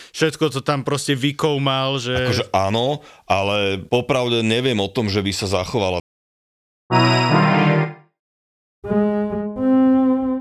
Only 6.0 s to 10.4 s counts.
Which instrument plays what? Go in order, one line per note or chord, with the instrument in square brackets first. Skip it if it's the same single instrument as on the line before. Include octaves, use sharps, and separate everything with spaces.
[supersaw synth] B2 F#3 E4 A#5 D#7
D3 D#3 G3 F4
[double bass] G#3
C4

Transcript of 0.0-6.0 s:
všetko to tam proste vykoumal, že... Akože áno, ale popravde neviem o tom, že by sa zachovala